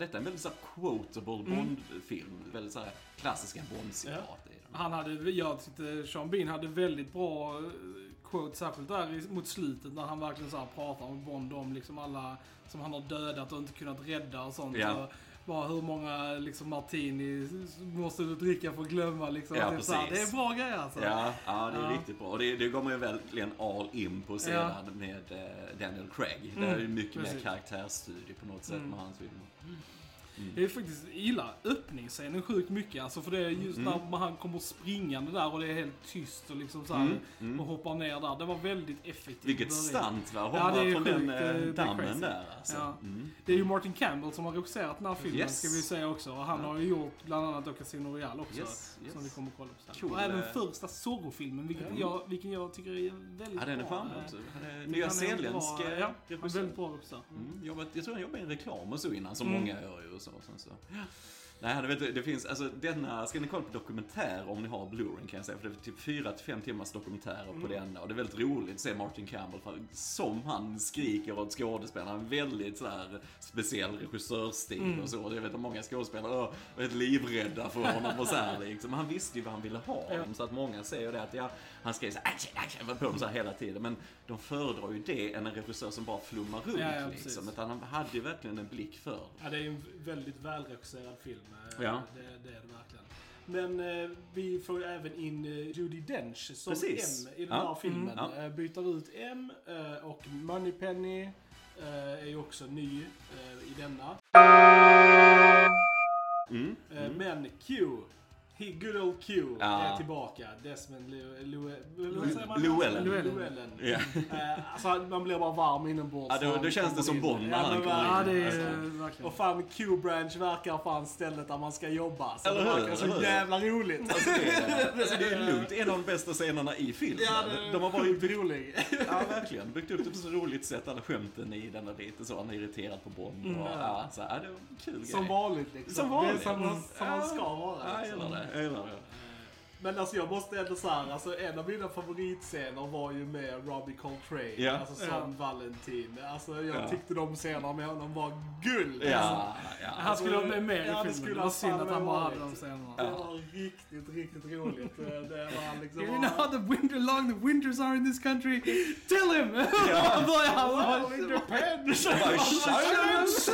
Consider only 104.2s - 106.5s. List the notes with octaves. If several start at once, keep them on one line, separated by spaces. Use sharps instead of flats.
F#3 G4 C#5 D#5 F5 D#6 D7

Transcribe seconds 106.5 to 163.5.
Mm. Eh, Men Q, good old Q, Ja. är tillbaka. Desmond? Llewellyn. Llewellyn. Eh, alltså, man blir bara varm inombords. Ja, då- då känns det som. Bond när han kommer in. Ja, det är Alltså, och fan, Q-branch verkar fan stället där man ska jobba. Så Eller det hur, verkar så eller hur? jävla roligt. Alltså det, är, alltså det är lugnt. En av de bästa scenerna i filmen. Ja, det de har bara sjukt byggt, rolig. ja, verkligen, byggt upp det på så roligt sätt, alla skämten i den och lite så. Han är irriterad på Bond. Och, ja, så, ja, det var en kul Som grej. vanligt liksom. Som vanligt. Det är som, man- som man ska vara. Ja, jag liksom. gillar det. Jag gillar det. Men alltså jag måste ändå säga, alltså en av mina favoritscener var ju med Robbie Coltrane. Ja. Alltså som Ja. Valentin. Alltså jag Ja. tyckte de scenerna med honom var guld. Alltså, Ja, ja. Han skulle ha med mer Ja, i det filmen. skulle Det var han synd att han ha bara hade de scenerna. Det var riktigt, riktigt roligt. Det var liksom... You know how the winter long the winters are in this country? Tell him! Ja. börjar han bara...